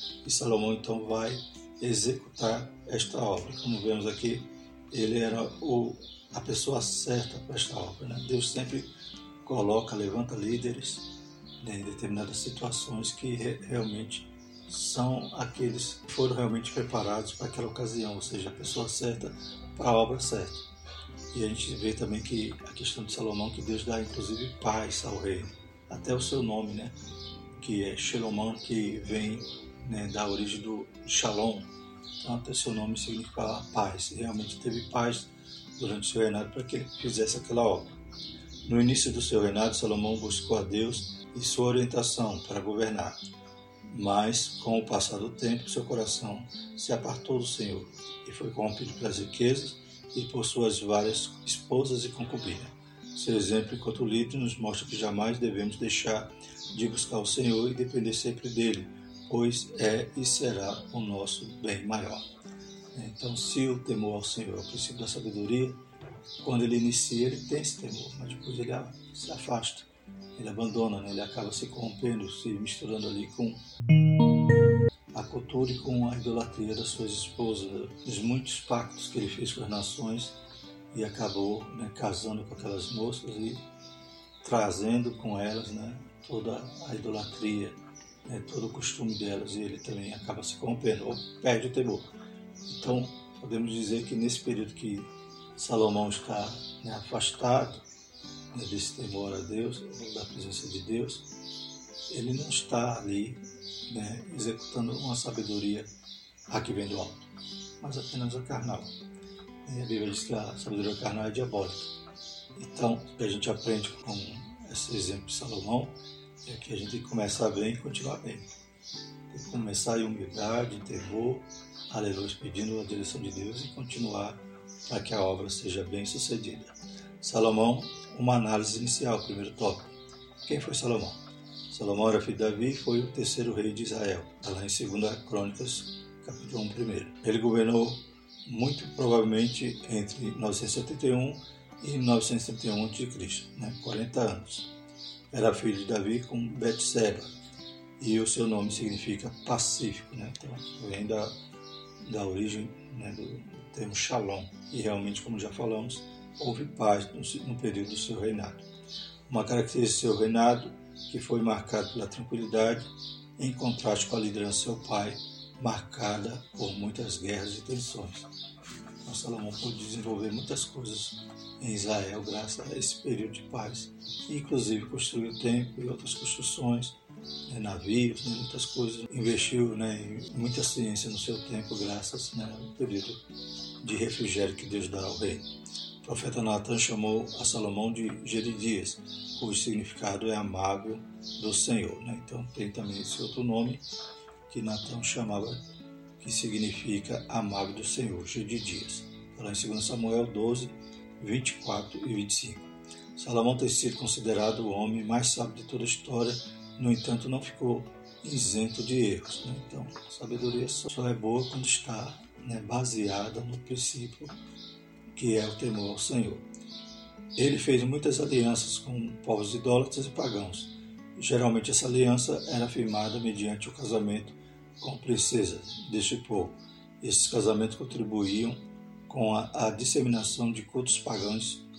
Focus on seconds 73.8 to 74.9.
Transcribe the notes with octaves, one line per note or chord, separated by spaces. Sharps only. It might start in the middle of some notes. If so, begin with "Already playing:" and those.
Already playing: A#2
D#3
A#3
G#2 C3 A#4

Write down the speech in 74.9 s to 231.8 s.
a cultura e com a idolatria das suas esposas, dos muitos pactos que ele fez com as nações e acabou né, casando com aquelas moças e trazendo com elas né, toda a idolatria, né, todo o costume delas, e ele também acaba se corrompendo, ou perde o temor. Então, podemos dizer que nesse período que Salomão está né, afastado né, desse temor a Deus, da presença de Deus, ele não está ali né, executando uma sabedoria a que vem do alto, mas apenas a carnal. E a Bíblia diz que a sabedoria carnal é diabólica. Então, a gente aprende com esse exemplo de Salomão é que a gente tem que começar bem e continuar bem. Tem que começar em humildade, em temor, aleluia, pedindo a direção de Deus e continuar para que a obra seja bem sucedida. Salomão, uma análise inicial, primeiro tópico. Quem foi Salomão? Salomão era filho de Davi e foi o terceiro rei de Israel. Está lá em 2 Crônicas, capítulo 1, primeiro. Ele governou muito provavelmente entre 971 e 931 a.C., né? 40 anos. Era filho de Davi com Betseba e o seu nome significa pacífico, né? Então, vem da, da origem né, do, termo Shalom. E realmente, como já falamos, houve paz no, período do seu reinado. Uma característica do seu reinado que foi marcado pela tranquilidade, em contraste com a liderança do seu pai, marcada por muitas guerras e tensões. Então, Salomão pôde desenvolver muitas coisas em Israel graças a esse período de paz. E, inclusive construiu o templo e outras construções, né, navios, né, muitas coisas. Investiu né, em muita ciência no seu tempo graças né, ao período de refrigério que Deus dá ao rei. O profeta Natan chamou a Salomão de Geridias, cujo significado é amável do Senhor. Né? Então tem também esse outro nome que Natan chamava, que significa amável do Senhor, Geridias. Está lá em 2 Samuel 12, 24 e 25. Salomão tem sido considerado o homem mais sábio de toda a história, no entanto, não ficou isento de erros. Né? Então, a sabedoria só é boa quando está né, baseada no princípio que é o temor ao Senhor. Ele fez muitas alianças com povos idólatras e pagãos. Geralmente, essa aliança era firmada mediante o casamento com princesas deste povo. Esses casamentos contribuíam com a, a, disseminação de cultos pagãos